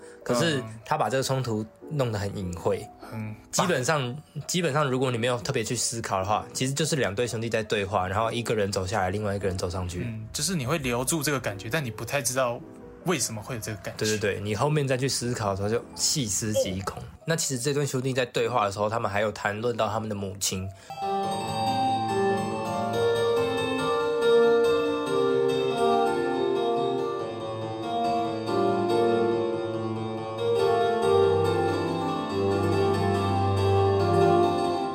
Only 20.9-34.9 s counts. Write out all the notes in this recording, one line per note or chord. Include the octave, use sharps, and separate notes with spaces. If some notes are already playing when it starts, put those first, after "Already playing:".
Already playing: E5 G5
G3
A2 C6
A#5
A5
A2 G5 A#5
C4 G5 A#5
A2
G3 A5 C6
A2
A5 C6
A2
D5 F5
A2
A2 A#4 D5
A2 A#4 D5
C4 A4 C5
C4 A4 C5
D4 A#4 D5
D4
A#3 A#4 D5
D4
D4 C5 E5
D4
C3 A#4 D5
C3
C3 C5 E5
A#3
G4 A#4
D4
F4 A4
C3
C3
A#3
C3
D4
A2
A2
A2
A#3
A2 E4
A2
G3 D4 F4
A2
A#3 F4 A4
A2
A2
A2
A2
A2
A2
A#3
G4
A3 F4 A4
A3
G2 G4 A#4
E3
C4 F4 A4
E3 D4
E4
C4
D4
A3
G2 E4
E3 D4 F4
A4
A3 E4 G4
G2 F4 A4
C4 E4 G4
G2
A3 E4 G4
G2
E2 D4 F4
G4
A3 D4 F4
C4 D4
F4
C4 E4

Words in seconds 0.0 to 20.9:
可是他把这个冲突弄得很隐晦，嗯，基本上基本上如果你没有特别去思考的话，其实就是两对兄弟在对话，然后一个人走下来，另外一个人走上去，嗯，就是你会留住这个感觉，但你不太知道为什么会有这个感觉。对对对，你后面再去思考的时候就细思极恐。那其实这对兄弟在对话的时候，他们还有谈论到他们的母亲，